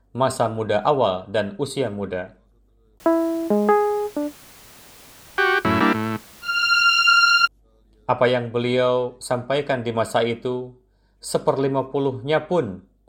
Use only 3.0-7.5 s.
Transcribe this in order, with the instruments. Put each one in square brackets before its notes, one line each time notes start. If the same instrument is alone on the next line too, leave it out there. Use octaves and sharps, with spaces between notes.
[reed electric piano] E4
G#3
G#4
D4
[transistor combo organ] F#4 G4
F#2 A2 E4
G3 A#3 D4 E4
A2
[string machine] F6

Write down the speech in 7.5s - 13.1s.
Apa yang beliau sampaikan di masa itu, seperlima puluhnya pun